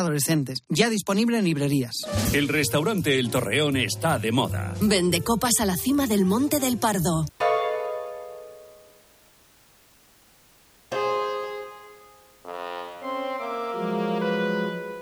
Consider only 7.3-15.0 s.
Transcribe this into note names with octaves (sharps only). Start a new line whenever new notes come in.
G#4 A4 B4 C#5 D#5 F5
G#4 C5
F2
C4 C#4 C6
A#3 E5 D6
F3 F#3 G#3
B4